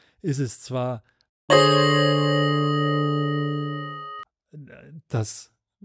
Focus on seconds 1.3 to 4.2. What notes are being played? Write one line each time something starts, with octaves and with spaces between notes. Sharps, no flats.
D3 G#4 C5 C#5 D#6 A#6 F#7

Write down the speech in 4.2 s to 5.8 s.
äh, das